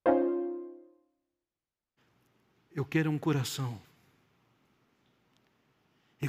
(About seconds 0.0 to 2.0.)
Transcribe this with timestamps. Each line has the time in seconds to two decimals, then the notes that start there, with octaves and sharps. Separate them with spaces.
0.06 C#4 D#4 F4 C5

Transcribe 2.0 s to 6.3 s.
eu quero um coração. E